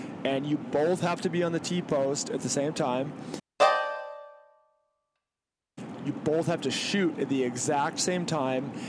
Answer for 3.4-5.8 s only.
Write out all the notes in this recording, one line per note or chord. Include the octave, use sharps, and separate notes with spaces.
C5 D5 D#5 G5 A5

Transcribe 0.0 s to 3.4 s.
and you both have to be on the T post at the same time.